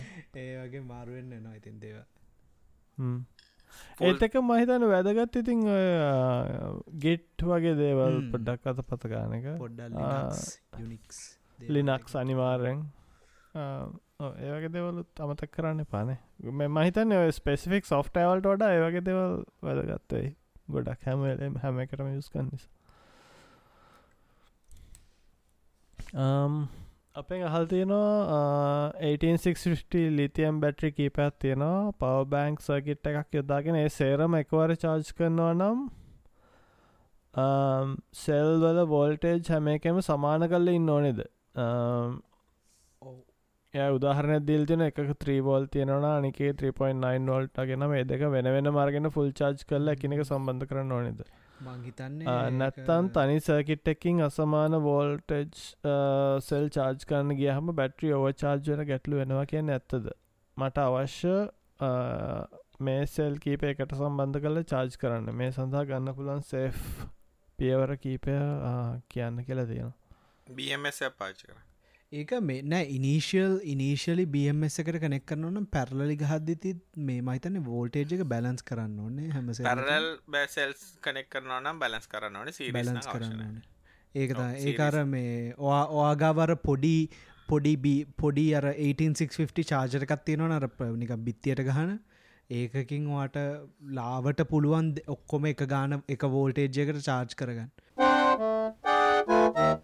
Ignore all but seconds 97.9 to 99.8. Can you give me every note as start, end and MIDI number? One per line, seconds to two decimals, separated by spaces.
98.00 98.33 60
98.00 98.33 62
98.00 98.33 72
98.00 98.33 78
98.00 98.33 79
98.38 98.67 57
98.85 99.20 62
98.85 99.20 68
98.85 99.20 74
98.85 99.20 78
98.85 99.20 79
99.29 99.46 57
99.29 99.46 65
99.29 99.46 71
99.29 99.46 80
99.56 99.72 39
99.56 99.72 51
99.56 99.72 76
99.56 99.72 82